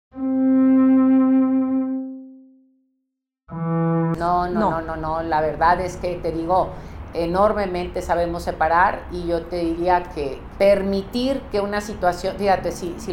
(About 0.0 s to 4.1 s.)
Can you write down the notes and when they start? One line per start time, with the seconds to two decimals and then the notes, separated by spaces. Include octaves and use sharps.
0.16 C4
3.52 E3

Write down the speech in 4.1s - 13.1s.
No, no, no, no, no, La verdad es que te digo, enormemente sabemos separar y yo te diría que permitir que una situación, fíjate, si, si